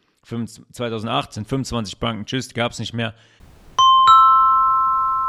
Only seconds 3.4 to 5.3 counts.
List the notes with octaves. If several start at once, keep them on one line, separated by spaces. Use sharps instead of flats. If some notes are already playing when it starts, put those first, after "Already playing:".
C6
E6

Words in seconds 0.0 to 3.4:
2018 25 Banken, tschüss, gab's nicht mehr.